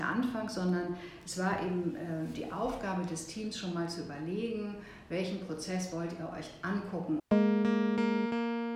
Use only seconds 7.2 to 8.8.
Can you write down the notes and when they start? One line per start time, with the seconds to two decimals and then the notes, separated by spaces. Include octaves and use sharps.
7.31 G#3 A#3
7.65 A#3
7.98 A#3
8.32 A#3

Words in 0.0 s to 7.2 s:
der Anfang, sondern es war eben äh, die Aufgabe des Teams, schon mal zu überlegen, welchen Prozess wollt ihr euch angucken,